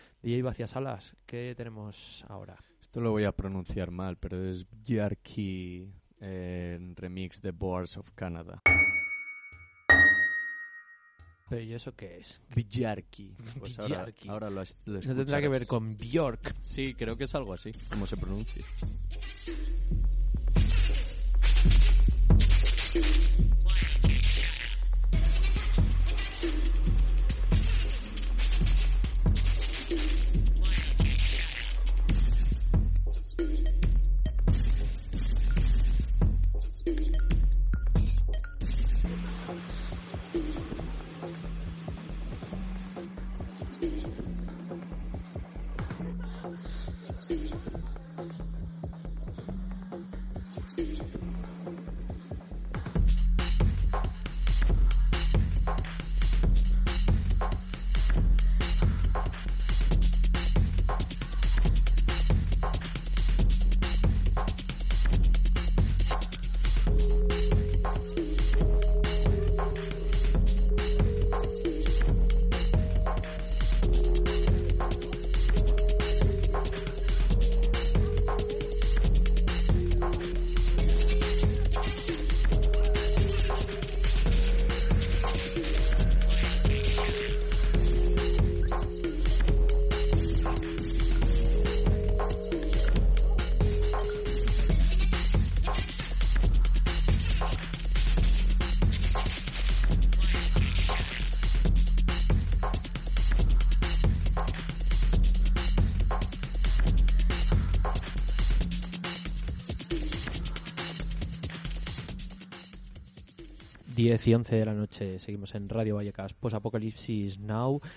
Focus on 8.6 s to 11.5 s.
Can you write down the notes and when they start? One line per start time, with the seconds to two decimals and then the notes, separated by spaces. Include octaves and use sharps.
8.66 C#7
9.90 A#6